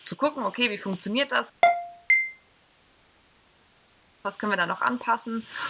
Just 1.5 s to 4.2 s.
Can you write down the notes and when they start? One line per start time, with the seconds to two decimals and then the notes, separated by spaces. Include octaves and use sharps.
1.63 F5
2.10 C7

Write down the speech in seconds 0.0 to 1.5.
Zu gucken, okay, wie funktioniert das?